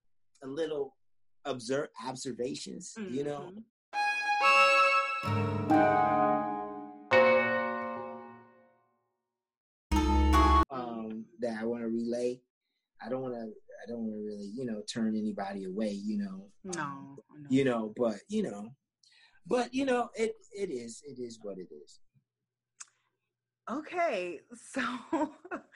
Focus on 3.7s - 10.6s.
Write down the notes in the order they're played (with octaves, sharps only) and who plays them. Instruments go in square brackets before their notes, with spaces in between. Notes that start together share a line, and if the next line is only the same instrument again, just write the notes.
[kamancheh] G#5
C#5 E6
[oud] D2 G#2 A#4
[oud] D2 F#4 [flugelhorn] G#3 [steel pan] D#4 G5 [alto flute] F#5
[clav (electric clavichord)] A#2 F#4 [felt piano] C5
[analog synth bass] C#2 [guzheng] D#4 A4
[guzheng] E4 F#4 G#4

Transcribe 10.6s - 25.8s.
um, that I want to relay. I don't want to, I don't want to really, you know, turn anybody away, you know. um, No, no. you know but you know but you know it it is it is what it is Okay, so